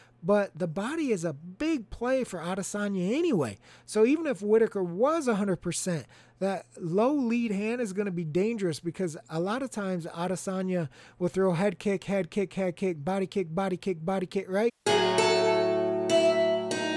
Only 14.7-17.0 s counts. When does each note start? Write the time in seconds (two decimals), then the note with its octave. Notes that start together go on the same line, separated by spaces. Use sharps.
14.86 A2 F#3 A3 G#4
15.18 A4
16.09 E4
16.71 D#4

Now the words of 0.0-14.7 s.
but the body is a big play for Adesanya anyway. So even if Whittaker was 100%, that low lead hand is going to be dangerous because a lot of times Adesanya will throw head kick, head kick, head kick, body kick, body kick, body kick, right?